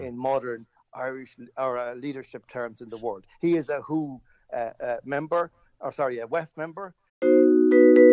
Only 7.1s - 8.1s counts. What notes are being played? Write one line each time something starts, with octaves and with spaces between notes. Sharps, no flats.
B3 D#4 F#4 C5
B3 D#4 F#4 B4
B4